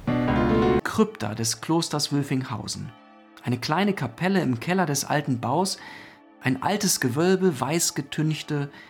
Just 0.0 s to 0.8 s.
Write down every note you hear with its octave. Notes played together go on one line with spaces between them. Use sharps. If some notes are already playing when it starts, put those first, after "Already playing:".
B2 D4
C#2
F4
A3
F4
F#4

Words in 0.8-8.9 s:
Krypta des Klosters Wülfinghausen. Eine kleine Kapelle im Keller des alten Baus, ein altes Gewölbe, weiß getünchte